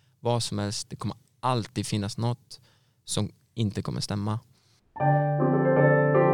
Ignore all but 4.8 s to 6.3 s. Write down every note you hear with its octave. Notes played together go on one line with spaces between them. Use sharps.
A5
D3 D5 G5
F3 C4 G4
A4
C5
D3 A4 D5
F3 G4 C5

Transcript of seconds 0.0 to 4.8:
vad som helst. Det kommer alltid finnas något som inte kommer stämma.